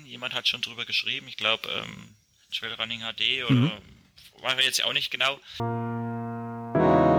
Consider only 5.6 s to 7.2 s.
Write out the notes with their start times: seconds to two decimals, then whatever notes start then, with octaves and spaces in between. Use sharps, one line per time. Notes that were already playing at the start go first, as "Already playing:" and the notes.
Already playing: A#2 A#3
6.75 E2 C#3 E3 G#3 D#4 E4 F#4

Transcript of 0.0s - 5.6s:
jemand hat schon drüber geschrieben, ich glaube ähm, Trailrunning HD oder mhm. war mir jetzt auch nicht genau,